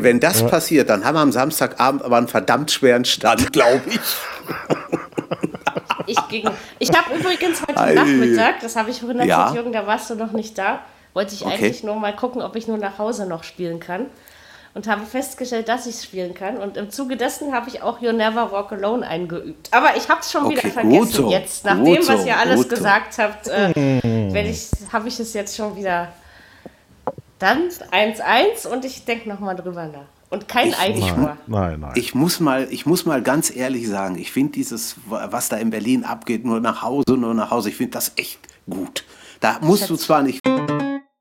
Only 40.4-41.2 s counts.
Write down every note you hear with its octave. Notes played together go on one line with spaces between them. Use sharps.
C4
D3
D3
C#4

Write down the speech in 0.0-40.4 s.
wenn das passiert, dann haben wir am Samstagabend aber einen verdammt schweren Stand, glaube ich. Ich, ging- ich habe übrigens heute Ei. Nachmittag, das habe ich vorhin erzählt, Ja. Jürgen, da warst du noch nicht da, wollte ich Okay. eigentlich nur mal gucken, ob ich nur nach Hause noch spielen kann. Und habe festgestellt, dass ich spielen kann. Und im Zuge dessen habe ich auch You Never Walk Alone eingeübt. Aber ich habe es schon wieder Okay, vergessen gut so, jetzt. Nach gut dem, was ihr alles gut so. gesagt habt, äh, wenn ich, habe ich es jetzt schon wieder. Dann 1-1 und ich denke nochmal drüber nach. Und kein Eigentor. Nein, nein. Ich muss mal, ich muss mal ganz ehrlich sagen, ich finde dieses, was da in Berlin abgeht, nur nach Hause, nur nach Hause, ich finde das echt gut. Da musst du zwar nicht